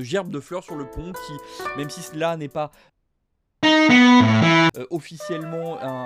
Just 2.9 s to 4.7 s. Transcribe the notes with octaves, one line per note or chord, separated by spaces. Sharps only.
D#4
B3
A2
E3